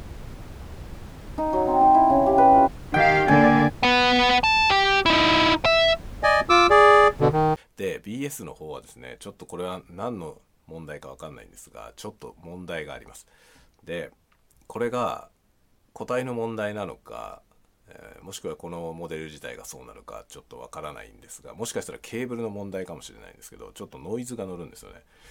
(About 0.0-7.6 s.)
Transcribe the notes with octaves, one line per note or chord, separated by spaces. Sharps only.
D#4
F#3
C4
D#4
E4
C#3
G4
B4
F4
D#3 G4 F5 G5
D3 A#3 D5 G#5
B3 B4
A5
G4
D#4 E4
E5
D5 D#5 G#5
F4 D6 E6
G#4 D5
B2 D3
D#3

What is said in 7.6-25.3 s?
で BS の方はですねちょっとこれは何の問題かわかんないんですがちょっと問題があります。でこれが個体の問題なのか、えーもしくはこのモデル自体がそうなのかちょっとわからないんですがもしかしたらケーブルの問題かもしれないんですけどちょっとノイズが乗るんですよね、